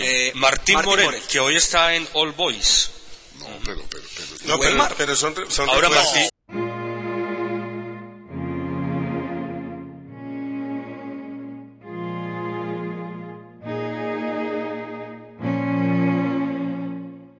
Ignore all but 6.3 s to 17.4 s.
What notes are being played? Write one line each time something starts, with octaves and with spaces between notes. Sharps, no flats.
A#2 G#3 F4
F2 C#3 A#3 F4
A#2 G#3 C#4
A#2 F3 G#3 F4 G#4
A#2 A#3 D#4 G#4
A#2 F3 C#4